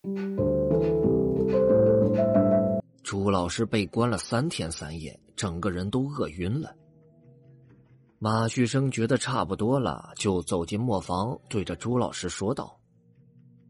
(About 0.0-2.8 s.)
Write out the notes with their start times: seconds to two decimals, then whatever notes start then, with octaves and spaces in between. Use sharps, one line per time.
0.04 G3
0.38 D2 C5
0.70 E3 A4
1.03 C2 G4
1.36 G3 A4
1.53 C5
1.69 A2 C5
1.86 A4
2.01 G2 C5
2.18 E5
2.34 G2 E5
2.51 E5